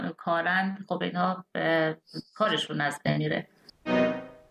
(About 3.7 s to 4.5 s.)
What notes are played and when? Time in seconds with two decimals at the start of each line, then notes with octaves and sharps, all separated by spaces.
3.85 E2 C3 D#3 F#3 B3 D#4 D#5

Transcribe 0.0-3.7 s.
کارند خب اینها کارشون از بین میره.